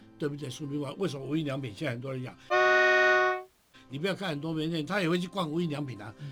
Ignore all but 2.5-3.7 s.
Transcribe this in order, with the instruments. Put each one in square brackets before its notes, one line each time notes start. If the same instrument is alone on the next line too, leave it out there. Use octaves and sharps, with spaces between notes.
[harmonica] F#4 D#5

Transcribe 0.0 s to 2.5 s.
对不对？庶民化为什么无印良品现在很多人讲？